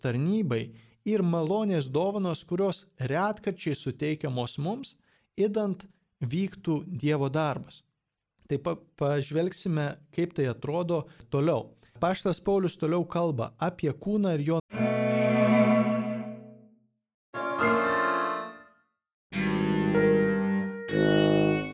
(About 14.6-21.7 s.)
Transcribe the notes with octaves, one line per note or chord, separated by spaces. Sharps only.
B2 A3
C#3 C#4 F4 C#5 D5
F3 A3 A#3 D4 D#6 F6 C7
A6
G#1 G2
A#4
G#1 F#4